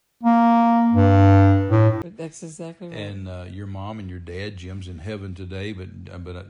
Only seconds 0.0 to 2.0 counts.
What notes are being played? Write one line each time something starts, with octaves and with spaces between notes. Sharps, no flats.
A#3
G2
A2